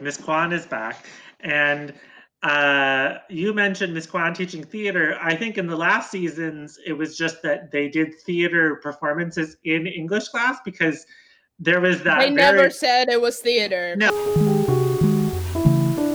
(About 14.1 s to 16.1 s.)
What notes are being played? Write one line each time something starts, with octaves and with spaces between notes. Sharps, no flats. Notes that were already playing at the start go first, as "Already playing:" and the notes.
Already playing: G#4
G#4
D#3 G#3
G4
C3 F#4
D#3 G#3
F2
E4
C#3 E3 A3
D4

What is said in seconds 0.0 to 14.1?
Miss Kwan is back. And uh, you mentioned Miss Kwan teaching theater. I think in the last seasons, it was just that they did theater performances in English class because there was that. They very, never said it was theater. No,